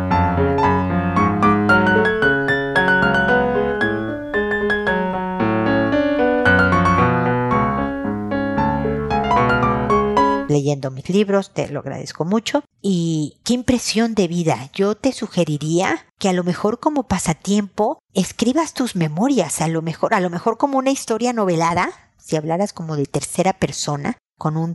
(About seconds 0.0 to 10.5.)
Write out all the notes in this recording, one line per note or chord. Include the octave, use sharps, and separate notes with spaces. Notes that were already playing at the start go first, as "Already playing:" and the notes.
Already playing: F#2
F2 A5
C#3
A5
F#2 B5
F3
G#2 C#6
G#2 D6
F#3 F6
F#6
A3
G#6
C#3 F#6
C#3 A6
F#3 G#6
F#6
C#2 F6
F#6
B3 F#6
G#3
A2 G#6
D4
G#3 A6
A6
G#3
G#6
F#3 G#6
F#3
A2
C#4
D4
B3
F#2 F#6
F6
F3 C#6
C#6
B2
B2
C#2 C#6
C#4
G#2
C#4
D2 A5
A3
C#2 G#5
F5
B5
B2 C#6
F6
C#2 D6
G#3 C#6
C#4 B5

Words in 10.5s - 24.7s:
leyendo mis libros, te lo agradezco mucho. Y qué impresión de vida. Yo te sugeriría que a lo mejor como pasatiempo escribas tus memorias, a lo mejor, a lo mejor como una historia novelada, si hablaras como de tercera persona, con un